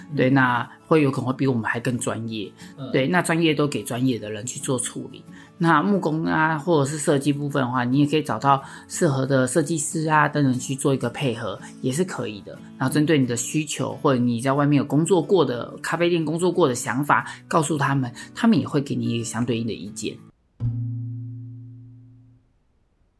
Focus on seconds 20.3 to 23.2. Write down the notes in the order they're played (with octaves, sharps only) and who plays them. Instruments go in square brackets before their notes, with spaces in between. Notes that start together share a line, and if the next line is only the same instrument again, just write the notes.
[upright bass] A#2 C4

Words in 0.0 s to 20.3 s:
对，那会有可能会比我们还更专业。对，那专业都给专业的人去做处理。那木工啊，或者是设计部分的话，你也可以找到适合的设计师啊等等去做一个配合，也是可以的。然后针对你的需求，或者你在外面有工作过的咖啡店工作过的想法，告诉他们，他们也会给你一个相对应的意见。